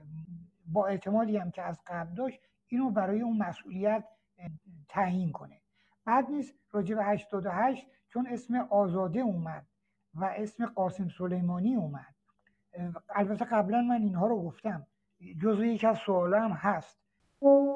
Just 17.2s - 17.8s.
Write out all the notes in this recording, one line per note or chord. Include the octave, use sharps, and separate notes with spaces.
C#4